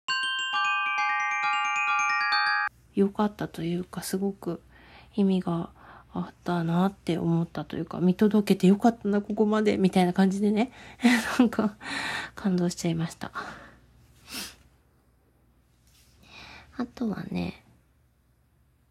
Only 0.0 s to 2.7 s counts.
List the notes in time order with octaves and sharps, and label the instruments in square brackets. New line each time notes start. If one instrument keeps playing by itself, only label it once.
[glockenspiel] C6 G6 F7
G7
F7
G#5 D6 G6 F7
D#7
D7
G#5 D6 G6 C7
A#6
C7
D7
G#5 D6 F6 D#7
F7
D7
D#7
G#5 D6 F6
D7
A#6
G#6
G#5 D#6 G6
G#6